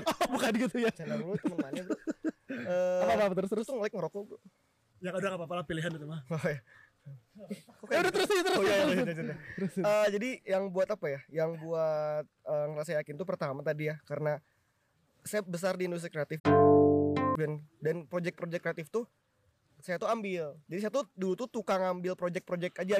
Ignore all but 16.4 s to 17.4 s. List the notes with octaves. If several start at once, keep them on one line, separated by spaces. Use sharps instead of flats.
G2 D3 A3 F4
C4